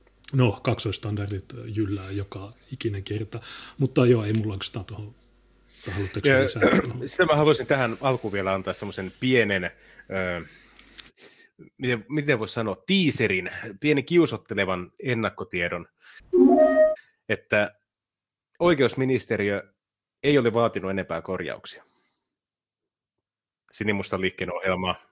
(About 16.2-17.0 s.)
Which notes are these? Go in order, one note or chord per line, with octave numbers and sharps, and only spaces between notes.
F#4
C4
C#4
F5
D#5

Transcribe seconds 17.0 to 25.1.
että oikeusministeriö ei ole vaatinut enempää korjauksia. Sinimusta liikkeen ohjelma